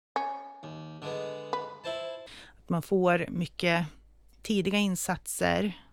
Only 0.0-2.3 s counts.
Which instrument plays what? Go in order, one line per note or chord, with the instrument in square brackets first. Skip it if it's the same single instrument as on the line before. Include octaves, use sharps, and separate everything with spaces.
[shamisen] C#4
[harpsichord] D#2
D3 G#3 B3
[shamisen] B4
[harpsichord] E4 C5 A5